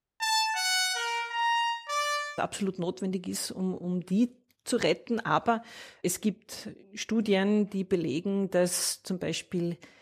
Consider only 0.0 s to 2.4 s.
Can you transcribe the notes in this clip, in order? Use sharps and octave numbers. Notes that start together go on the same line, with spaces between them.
A5
F#5
A#4
A#5
D5